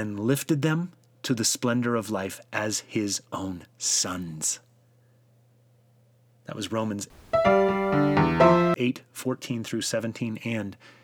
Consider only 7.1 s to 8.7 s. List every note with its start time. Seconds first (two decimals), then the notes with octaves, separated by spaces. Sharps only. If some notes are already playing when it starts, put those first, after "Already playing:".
7.33 E5
7.45 G3 D5 F5
7.68 G3
7.92 D3
8.17 E2
8.40 F3 C5 E5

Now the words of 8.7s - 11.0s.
8, 14 through 17, and